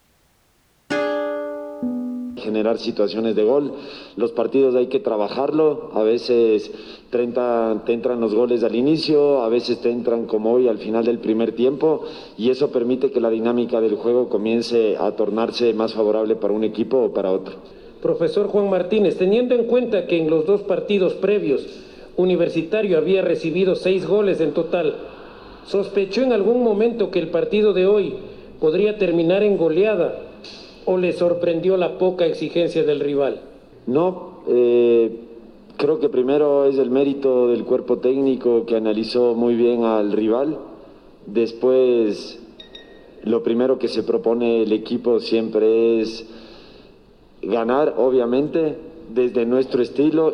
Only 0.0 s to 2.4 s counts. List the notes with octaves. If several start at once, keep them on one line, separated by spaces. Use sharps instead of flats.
D4 G#4
B3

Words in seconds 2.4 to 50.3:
generar situaciones de gol. Los partidos hay que trabajarlo, a veces te entran, los goles al inicio, a veces te entran como hoy al final del primer tiempo y eso permite que la dinámica del juego comience a tornarse más favorable para un equipo o para otro. Profesor Juan Martínez, teniendo en cuenta que en los dos partidos previos Universitario había recibido seis goles en total, ¿Sospechó en algún momento que el partido de hoy podría terminar en goleada o le sorprendió la poca exigencia del rival? No, eh, creo que primero es el mérito del cuerpo técnico que analizó muy bien al rival. Después, lo primero que se propone el equipo siempre es ganar, obviamente, desde nuestro estilo